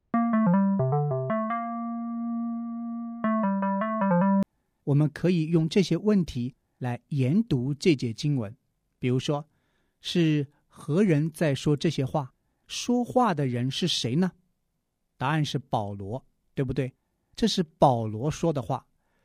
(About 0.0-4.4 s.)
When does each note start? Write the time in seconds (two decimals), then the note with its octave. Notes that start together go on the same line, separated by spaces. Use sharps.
0.14 A#3
0.33 A3
0.46 F3
0.53 G3
0.79 C3
0.92 D3
1.11 C3
1.30 A3
1.50 A#3
3.24 A3
3.43 G3
3.62 G3
3.81 A3
4.01 G3
4.11 F3
4.21 G3